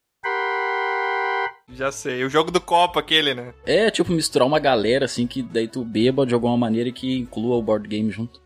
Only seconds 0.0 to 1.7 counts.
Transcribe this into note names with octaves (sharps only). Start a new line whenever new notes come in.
G4 A#4 F#5 G5 B5 C6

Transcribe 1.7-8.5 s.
Já sei, o jogo do copo aquele, né? É, tipo, misturar uma galera, assim, que daí tu beba de alguma maneira e que inclua o board game junto.